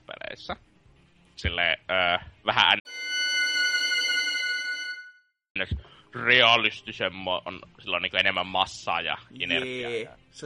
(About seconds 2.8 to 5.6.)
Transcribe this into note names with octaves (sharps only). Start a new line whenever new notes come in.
F#6 C7